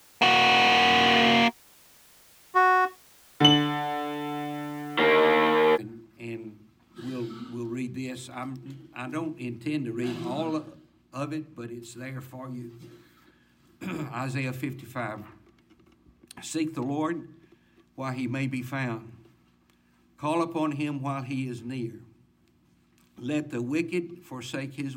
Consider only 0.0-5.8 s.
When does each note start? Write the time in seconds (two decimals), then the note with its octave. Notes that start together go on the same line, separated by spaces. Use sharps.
0.22 A#3 F#4
2.55 F#4
3.40 D3 F#7
4.99 D#3 A#3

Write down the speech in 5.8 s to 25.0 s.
and and we'll we'll read this. I'm I don't intend to read all of it, but it's there for you. Isaiah 55. Seek the Lord while he may be found. Call upon him while he is near. Let the wicked forsake his